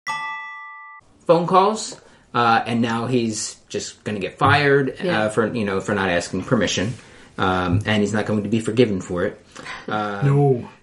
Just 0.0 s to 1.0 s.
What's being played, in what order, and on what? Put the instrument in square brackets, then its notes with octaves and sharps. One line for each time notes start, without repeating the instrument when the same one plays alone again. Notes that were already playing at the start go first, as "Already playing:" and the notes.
[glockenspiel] A5 D6 B6